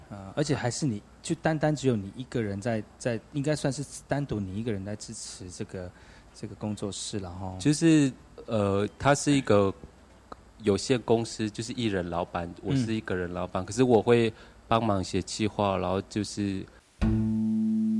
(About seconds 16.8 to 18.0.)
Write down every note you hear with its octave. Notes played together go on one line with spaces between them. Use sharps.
A2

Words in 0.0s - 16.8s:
啊，而且还是你就单单只有你一个人在在，应该算是单独你一个人在支持这个这个工作室了哈。就是呃，他是一个有限公司，就是一人老板，我是一个人老板，可是我会帮忙写企划，然后就是